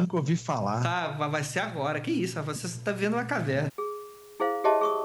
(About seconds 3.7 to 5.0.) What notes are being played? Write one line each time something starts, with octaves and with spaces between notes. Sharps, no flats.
G#4
E4 G#4 C5 F5
G4 G#4 C#5 D#5 E5 A5
G#4 C#6 D#6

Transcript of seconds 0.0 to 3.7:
Nunca ouvi falar. Tá, vai- vai ser agora. Que isso, Rafael? Você tá vendo uma caverna.